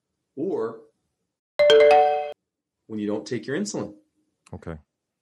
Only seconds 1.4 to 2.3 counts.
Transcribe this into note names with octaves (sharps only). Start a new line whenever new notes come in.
D5
A4
D5
F#5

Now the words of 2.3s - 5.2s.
when you don't take your insulin. Okay.